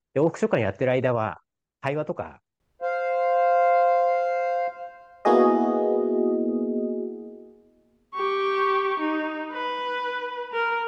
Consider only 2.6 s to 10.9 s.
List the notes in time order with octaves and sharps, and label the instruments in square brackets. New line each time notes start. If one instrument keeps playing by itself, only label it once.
[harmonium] C5 F5
[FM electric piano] A#3 B3 E4 F#4 G#4 D#5
[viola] G4 C#6
D#4
B4
A#4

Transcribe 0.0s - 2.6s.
で往復書簡やってる間は、会話とか、